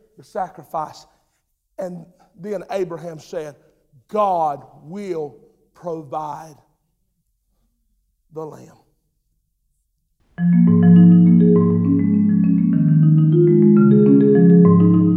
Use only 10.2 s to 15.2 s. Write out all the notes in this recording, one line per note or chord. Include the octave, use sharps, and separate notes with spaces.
F3
A#3
G#2
F3
D#4
D#4
A#3
G#4
G#2
G#2
C#4
G#3
C#4
F3
C#4
A#3
D#3
D#3
D#4
D#4
F4
G#3
G#3
C#3
G#4
C#4
G#4
F3
G#4
G#2
D#4
D#4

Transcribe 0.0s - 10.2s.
the sacrifice? And then Abraham said, God will provide the lamb.